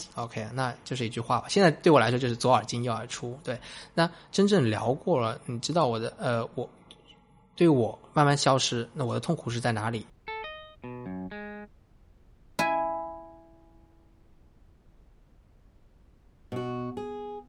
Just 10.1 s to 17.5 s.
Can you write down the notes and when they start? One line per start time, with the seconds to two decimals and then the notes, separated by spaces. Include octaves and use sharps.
10.28 A4
10.44 D#5
10.84 B2
11.06 F#2
11.31 G#3
12.59 E4 G#5
16.52 B2 F#4
16.97 G#4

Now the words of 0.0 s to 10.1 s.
，OK，那就是一句话吧。现在对我来说就是左耳进右耳出，对。那真正聊过了，你知道我的呃，我对我慢慢消失，那我的痛苦是在哪里？